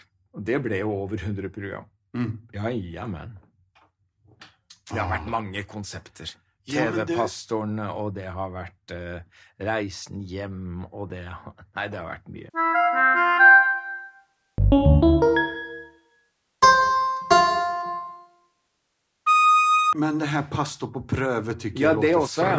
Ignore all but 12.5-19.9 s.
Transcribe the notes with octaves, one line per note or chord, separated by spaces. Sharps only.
E4
F5
C4
F4
G5
G1
C#4
D2
E4
A#4
G#6
C5
F4
D#6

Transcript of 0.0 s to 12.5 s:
Og det ble jo over 100 program. Mm. Ja, jamen. Det har vært mange konsepter. TV-pastorene, og det har vært uh, Reisen hjem, og det Nei, det har vært mye.